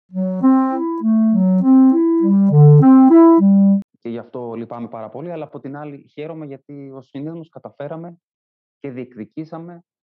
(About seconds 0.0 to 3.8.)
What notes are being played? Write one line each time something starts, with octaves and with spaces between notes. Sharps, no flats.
F#3
C4
E4
A3
F#3
C4
E4
G3
D3
C4
E4
G3